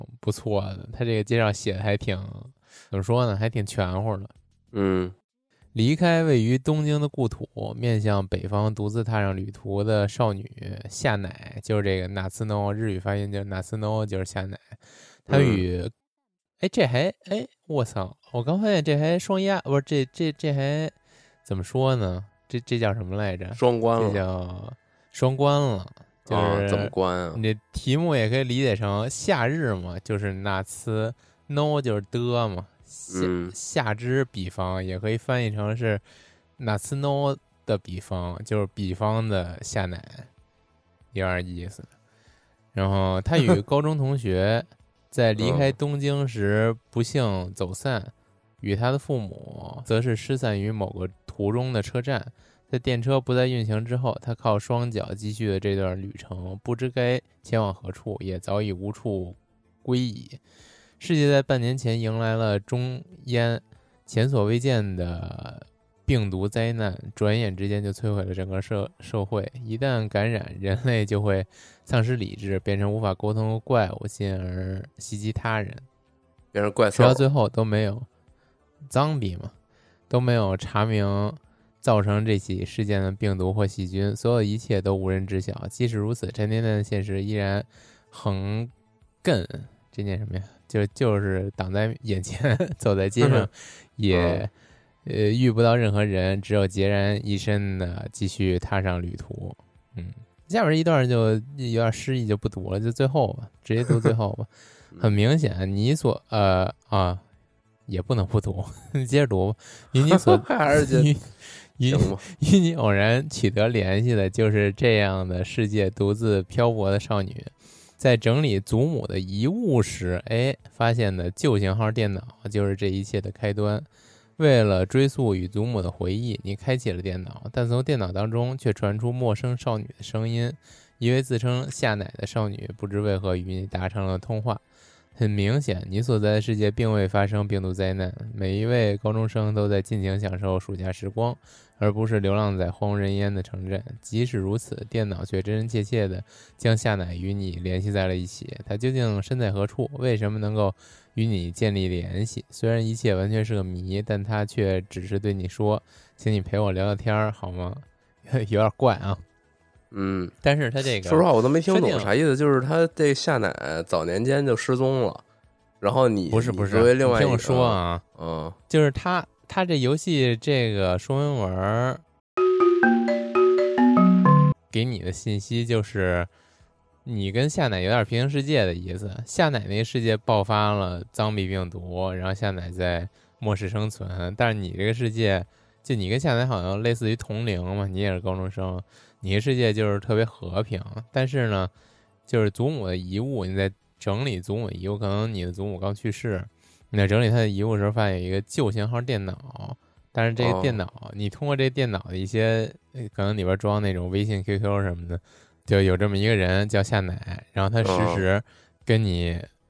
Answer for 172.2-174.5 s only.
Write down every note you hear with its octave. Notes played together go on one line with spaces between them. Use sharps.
F#4
F4
A#3
D5
F#4
D5
B3
F#3
D3